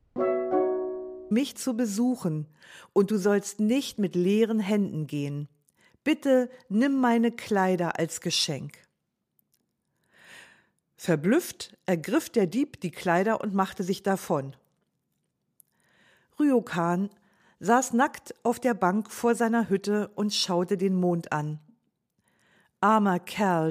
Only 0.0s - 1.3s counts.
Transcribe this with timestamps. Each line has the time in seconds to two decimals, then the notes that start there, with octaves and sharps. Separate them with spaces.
0.16 B3 F#4 C#5 E5
0.51 D#4 F#4 C#5 F#5